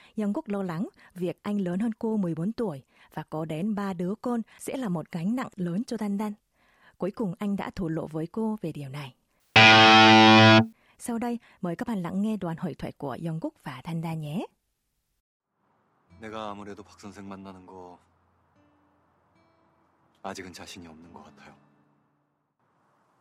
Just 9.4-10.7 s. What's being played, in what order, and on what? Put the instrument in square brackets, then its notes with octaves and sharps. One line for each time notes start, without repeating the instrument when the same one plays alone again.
[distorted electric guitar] A2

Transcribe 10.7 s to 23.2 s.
Sau đây, mời các bạn lắng nghe đoạn hội thoại của Young và Dan Dan nhé. 내가 아무래도 박 선생 만나는 거 아직은 자신이 없는 것 같아요.